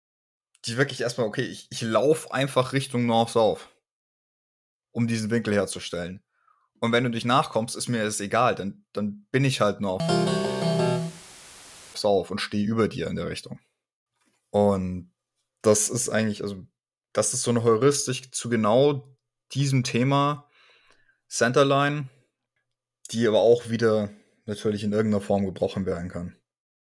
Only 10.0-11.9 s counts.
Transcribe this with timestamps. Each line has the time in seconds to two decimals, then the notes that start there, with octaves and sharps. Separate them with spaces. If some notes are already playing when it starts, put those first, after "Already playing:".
Already playing: E3
10.09 C2 F4
10.27 C3 F#4
10.45 C2
10.62 E3
10.79 B2